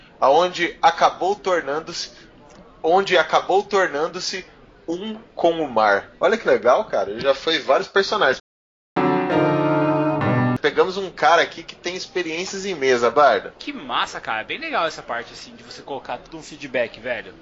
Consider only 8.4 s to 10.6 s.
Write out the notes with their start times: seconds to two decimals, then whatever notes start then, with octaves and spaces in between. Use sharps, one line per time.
8.96 F2 D3 F#3
9.30 D3 F3 D#4 F4 A#4
10.21 G2 B2 G3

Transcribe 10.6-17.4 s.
Pegamos um cara aqui que tem experiências em mesa, Barda. Que massa, cara. Bem legal essa parte, assim, de você colocar tudo um feedback, velho.